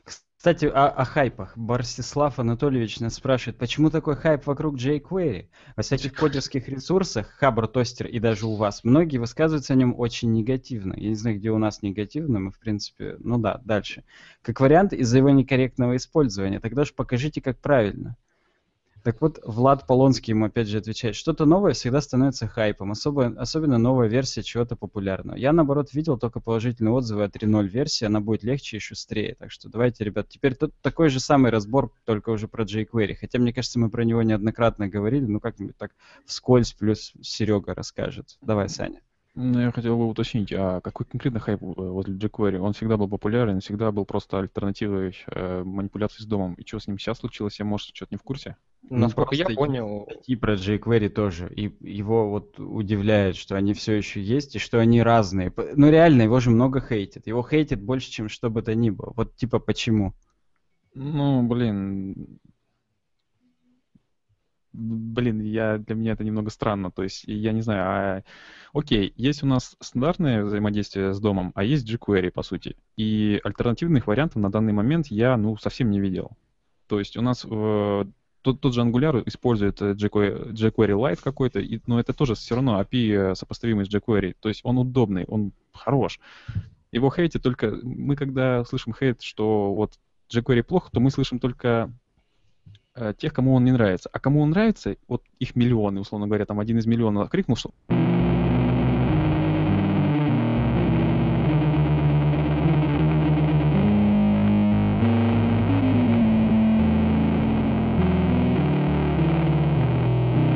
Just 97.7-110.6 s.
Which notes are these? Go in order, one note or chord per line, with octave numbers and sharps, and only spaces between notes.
B2 F3
E3
F3
C2
B2
C2
G1 D#3
G1
G2
D3
A#2
C2
F3
A#2 E3
C2
D3 D#3
D2
D3
D2
D3 E3
D#3
D3
D2
D#3
D3
D2
G3
G#2 G#3
G#1
G#2
G#1
G#2 A#3
A1
G#2
C#4
C4
A1 B3
A#3
E1 A3
E1 A3
E2
C#3
E1
E1
E2 F#3
B2
D3
D2
D3 E3
D2
B2
B1
B2 D#3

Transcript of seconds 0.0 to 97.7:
Кстати, о, о хайпах. Барсислав Анатольевич нас спрашивает, почему такой хайп вокруг jQuery? Во всяких кодерских ресурсах, Хабр, Тостер и даже у вас, многие высказываются о нем очень негативно. Я не знаю, где у нас негативно, мы, в принципе, ну да, дальше. Как вариант, из-за его некорректного использования. Тогда же покажите, как правильно. Так вот, Влад Полонский ему опять же отвечает, что-то новое всегда становится хайпом, особо, особенно новая версия чего-то популярного. Я, наоборот, видел только положительные отзывы о 3.0 версии, она будет легче и шустрее. Так что давайте, ребят, теперь тут такой же самый разбор, только уже про jQuery. Хотя, мне кажется, мы про него неоднократно говорили, ну как-нибудь так вскользь, плюс Серега расскажет. Давай, Саня. Ну, я хотел бы уточнить, а какой конкретно хайп э, возле jQuery? Он всегда был популярен, всегда был просто альтернативой э, манипуляции с домом. И что с ним сейчас случилось? Я, может, что-то не в курсе? Ну, Насколько я понял... И про jQuery тоже. И его вот удивляет, что они все еще есть, и что они разные. Ну, реально, его же много хейтит. Его хейтит больше, чем что бы то ни было. Вот типа почему? Ну, блин, блин, я, для меня это немного странно. То есть, я не знаю, а, окей, есть у нас стандартное взаимодействие с домом, а есть jQuery, по сути. И альтернативных вариантов на данный момент я, ну, совсем не видел. То есть у нас э, тот, тот же Angular использует jQuery, jQuery Lite какой-то, и, но это тоже все равно API сопоставимый с jQuery. То есть он удобный, он хорош. Его хейтит только... Мы когда слышим хейт, что вот jQuery плохо, то мы слышим только Э, тех, кому он не нравится. А кому он нравится, вот их миллионы, условно говоря, там один из миллионов крикнул, что